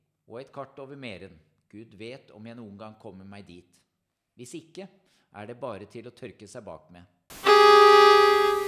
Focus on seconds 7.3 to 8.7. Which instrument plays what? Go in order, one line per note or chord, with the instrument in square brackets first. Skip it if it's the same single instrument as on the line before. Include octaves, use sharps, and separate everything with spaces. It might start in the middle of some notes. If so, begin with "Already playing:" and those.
[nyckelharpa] G4 G#4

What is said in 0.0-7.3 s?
og et kart over Meren. Gud vet om jeg noen gang kommer meg dit. Hvis ikke er det bare til å tørke seg bak med.